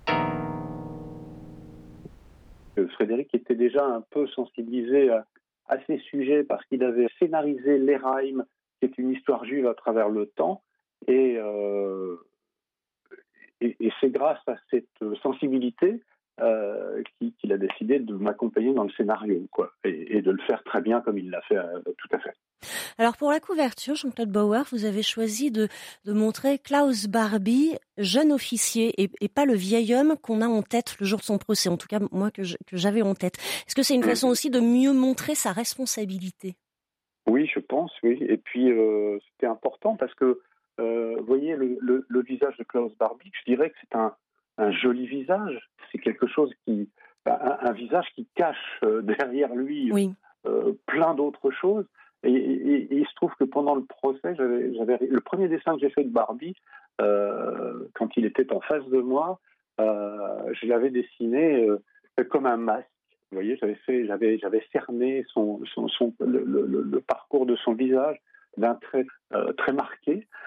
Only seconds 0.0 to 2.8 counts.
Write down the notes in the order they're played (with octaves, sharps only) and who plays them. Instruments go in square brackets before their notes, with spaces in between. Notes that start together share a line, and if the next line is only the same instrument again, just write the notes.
[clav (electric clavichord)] A#1 D#3 B3 A#4 E5 A#5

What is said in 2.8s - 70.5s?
Frédéric était déjà un peu sensibilisé à, à ces sujets parce qu'il avait scénarisé l'Eraim, qui est une histoire juive à travers le temps. Et, euh, c'est grâce à cette sensibilité euh, qu'il a décidé de m'accompagner dans le scénario, quoi, et, de le faire très bien comme il l'a fait, euh, tout à fait. Alors pour la couverture, Jean-Claude Bauer, vous avez choisi de, montrer Klaus Barbie, jeune officier, et, pas le vieil homme qu'on a en tête le jour de son procès, en tout cas moi que j'avais en tête. Est-ce que c'est une façon aussi de mieux montrer sa responsabilité? Oui, je pense, oui. Et puis, euh, c'était important parce que, euh, vous voyez, le, le, le visage de Klaus Barbie, je dirais que c'est un, un joli visage. C'est quelque chose qui, un, un visage qui cache euh, derrière lui Oui. plein d'autres choses. Et, et- et il se trouve que pendant le procès, j'avais, j'avais le premier dessin que j'ai fait de Barbie, euh, quand il était en face de moi, euh, je l'avais dessiné euh, comme un masque. Vous voyez, j'avais fait, j'avais, j'avais cerné son, son, son le, le- le- parcours de son visage d'un trait euh, très marqué.